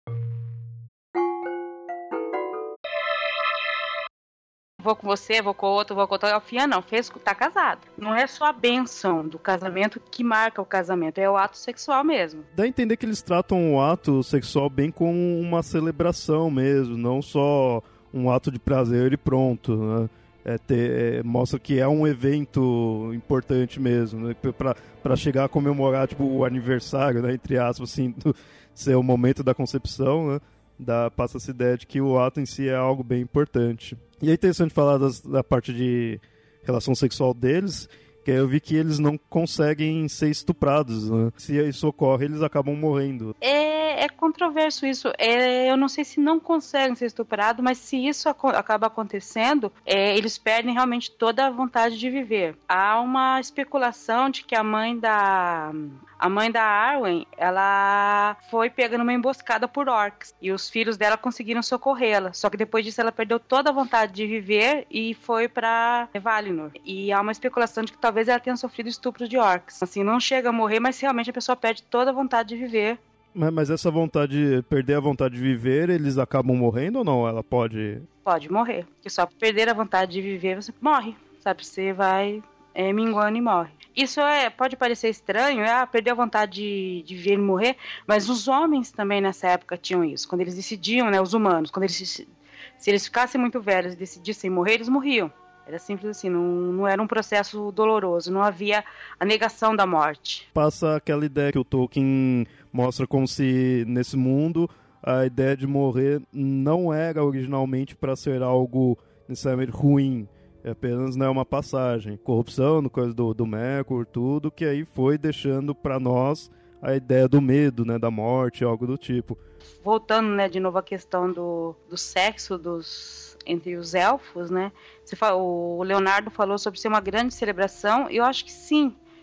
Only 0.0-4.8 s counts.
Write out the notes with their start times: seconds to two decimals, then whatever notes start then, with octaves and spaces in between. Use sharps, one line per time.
0.07 A#2
1.15 F4 F#5 G#5 C#6
1.43 C5 G5
1.89 F5
2.11 D#4 E4 G4 A4 B4 G5
2.33 F#4 D5 F#5 B5
2.53 A4
2.84 D5 E5 C6 D#6 E6